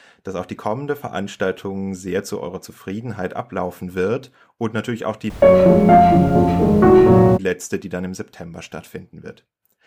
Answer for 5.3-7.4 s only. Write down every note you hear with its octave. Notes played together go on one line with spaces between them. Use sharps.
F#2 C#5
F3 G#3
F2 F5
C#3 F3
F2
D#3 G#3
C2 F#4
A#2 F#3